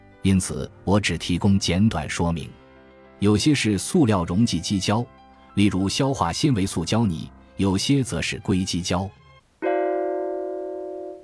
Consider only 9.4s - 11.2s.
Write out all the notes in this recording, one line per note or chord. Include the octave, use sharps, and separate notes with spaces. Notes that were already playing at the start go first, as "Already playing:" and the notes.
E4 F#4 C5 D5 F5